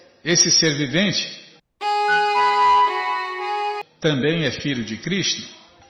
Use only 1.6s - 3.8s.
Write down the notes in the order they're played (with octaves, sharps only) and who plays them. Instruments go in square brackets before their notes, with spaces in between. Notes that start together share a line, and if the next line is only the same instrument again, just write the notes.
[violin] G#4
[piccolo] F#6
B5
[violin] F#4
G#4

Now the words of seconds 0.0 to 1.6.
esse ser vivente